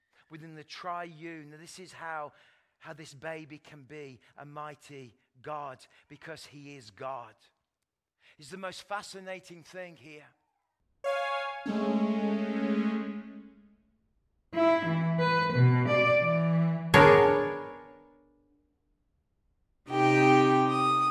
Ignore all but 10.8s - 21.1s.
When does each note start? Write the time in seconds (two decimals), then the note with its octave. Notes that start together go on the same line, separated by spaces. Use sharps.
11.04 C#5 F5 G#5
11.66 G#3 A3 C#4
14.55 E4
14.86 E3
15.20 B4
15.54 B2
15.89 D5
16.22 E3
16.94 B3 D4 G#4 A#4 C#5
19.90 C3 D#4 G4 G5
20.69 D#6